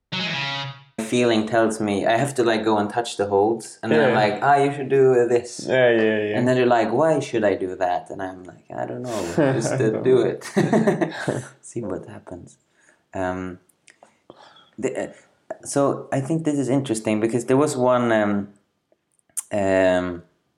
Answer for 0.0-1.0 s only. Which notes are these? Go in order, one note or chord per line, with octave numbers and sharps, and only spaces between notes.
F#3
G#3
E2
C#3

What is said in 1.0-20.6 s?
feeling tells me I have to like go and touch the holds and then I'm like, ah you should do this. Yeah, yeah, yeah. And then you're like, why should I do that? And I'm like, I don't know, just uh, don't do know. it. See what happens. Um, the, uh, so I think this is interesting because there was one um, um,